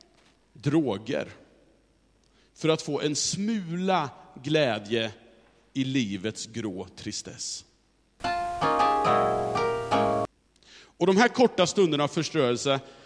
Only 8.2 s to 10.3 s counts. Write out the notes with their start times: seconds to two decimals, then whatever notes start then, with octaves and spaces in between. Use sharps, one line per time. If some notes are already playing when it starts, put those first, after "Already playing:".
8.24 F4 A5
8.61 A#3 C#4 D#4 F4
8.79 G4 G#4 G#5 A5
9.05 A#2 F#3 G#3 E4 D#5
9.55 G4 A#4
9.91 A2 G#3 A#3 C#4 C#5 G5